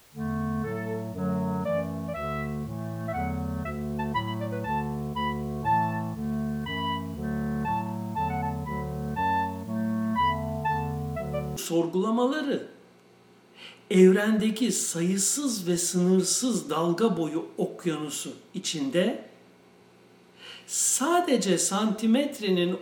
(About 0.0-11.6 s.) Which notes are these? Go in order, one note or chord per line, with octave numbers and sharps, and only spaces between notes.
E2 D3 A3
A2 F#3 A3 A4
F#2 D3 F#3 A3
F#2 E3 A3 D5
D5
D2 D3 A3 E5
A2 E3 A3
E5
E2 D3 F#3 A3 F#5
D2 D3 A3 E5
A5
A2 F#3 A3 B5
B5
D5
B4
D2 D3 A3 A5
D2 D3 A3 B5
A2 E3 A3 A5
D2 D3 A3
F#2 E3 A3 B5
D2 D3 F#3 A3
A2 F#3 A3 A5
E2 D3 F#3 A3 A5
F#5
A5
D2 D3 F#3 A3 B5
F#2 F#3 A3 A5
A2 F#3 A3
E2 D3 A3 B5
E2 D3 A3 A5
D2 D3 F#3 E5
D5